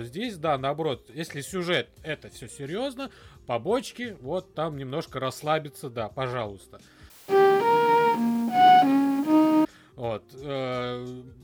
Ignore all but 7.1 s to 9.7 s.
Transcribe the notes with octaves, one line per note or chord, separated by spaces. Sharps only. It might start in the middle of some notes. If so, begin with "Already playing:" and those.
G4
A#4
A#3
F#5
C#4
D#4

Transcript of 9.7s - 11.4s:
Вот. Э,